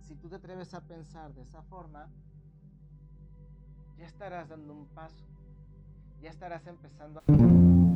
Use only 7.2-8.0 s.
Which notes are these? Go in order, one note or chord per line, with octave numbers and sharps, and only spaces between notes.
D3
F#2
A#2
F3
F2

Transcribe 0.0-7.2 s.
si tú te atreves a pensar de esa forma, ya estarás dando un paso, ya estarás empezando